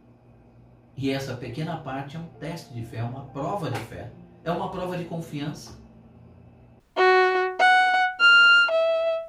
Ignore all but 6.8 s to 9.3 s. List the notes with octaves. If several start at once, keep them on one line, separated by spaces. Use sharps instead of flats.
F#4
F#5
F6
E5